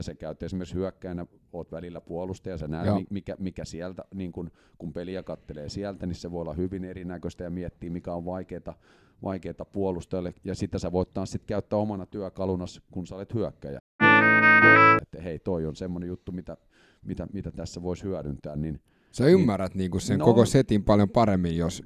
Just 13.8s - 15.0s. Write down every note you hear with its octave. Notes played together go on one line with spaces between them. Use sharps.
A2 E3 A3 C#4 D4
D#4
D#4
A2 E3 A3 C#4 D#4
E4